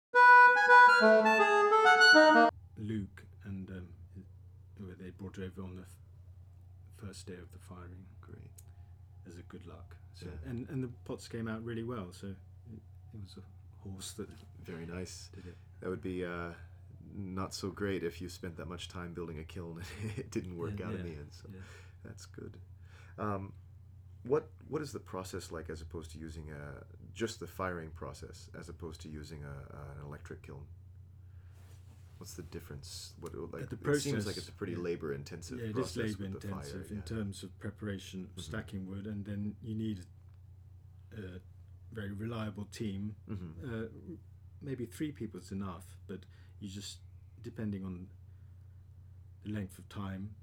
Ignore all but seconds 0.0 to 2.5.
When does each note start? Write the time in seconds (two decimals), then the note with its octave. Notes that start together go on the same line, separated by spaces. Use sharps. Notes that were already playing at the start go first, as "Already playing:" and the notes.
0.14 B4
0.56 G#5
0.69 B4
0.88 F6
1.01 A3
1.25 A5
1.39 G#4
1.71 A4
1.85 F#5
2.00 F#6
2.15 D#4
2.35 A#3